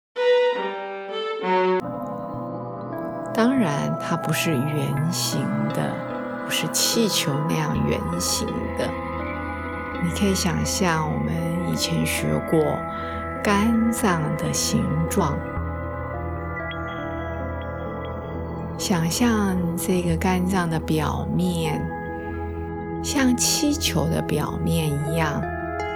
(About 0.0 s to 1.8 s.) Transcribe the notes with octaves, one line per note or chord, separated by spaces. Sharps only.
B4 A#5
G3
A4
F#3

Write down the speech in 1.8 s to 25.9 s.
当然，它不是圆形的，不是气球那样圆形的。你可以想象，我们以前学过。肝脏的形状，想象这个肝脏的表面像气球的表面一样，